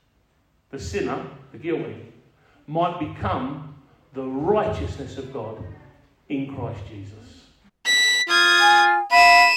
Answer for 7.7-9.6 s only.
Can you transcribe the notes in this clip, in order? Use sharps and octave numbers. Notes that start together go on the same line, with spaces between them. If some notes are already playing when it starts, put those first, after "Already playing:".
B6
F4 D#6 G#6
G#5
F5 B5 D#7 E7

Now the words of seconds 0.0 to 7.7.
the sinner, the guilty, might become the righteousness of God in Christ Jesus.